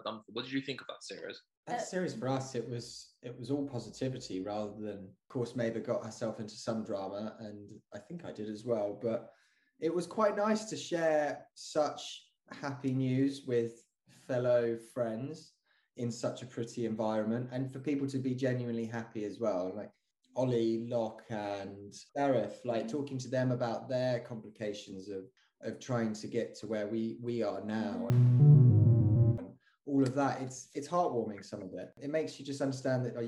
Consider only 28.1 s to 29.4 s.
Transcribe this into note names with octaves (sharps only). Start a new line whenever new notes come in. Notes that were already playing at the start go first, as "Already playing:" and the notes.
Already playing: B2
D3
B2
G#2
A#2
G#2
A#2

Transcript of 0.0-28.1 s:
done before. What did you think of that series? That series for us, it was it was all positivity rather than, of course, Maeva got herself into some drama, and I think I did as well. But it was quite nice to share such happy news with fellow friends in such a pretty environment and for people to be genuinely happy as well like ollie locke and gareth like talking to them about their complications of of trying to get to where we we are now mm-hmm.